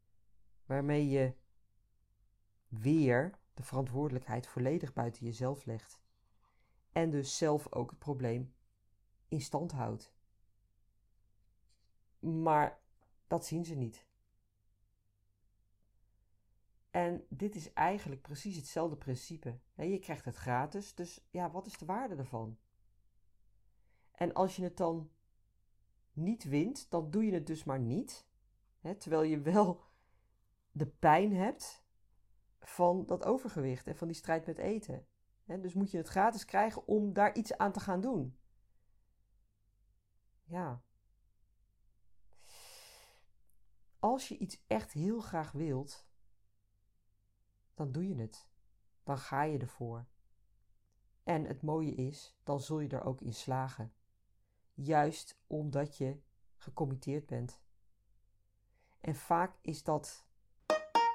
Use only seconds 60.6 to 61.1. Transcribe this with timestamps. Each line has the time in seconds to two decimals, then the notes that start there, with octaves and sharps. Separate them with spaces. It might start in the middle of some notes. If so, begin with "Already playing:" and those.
60.70 D#5
60.95 A#4